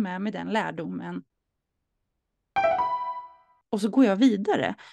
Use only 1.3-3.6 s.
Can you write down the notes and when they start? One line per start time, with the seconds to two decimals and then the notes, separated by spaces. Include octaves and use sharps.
2.56 G5
2.64 E5
2.71 F#5
2.78 B5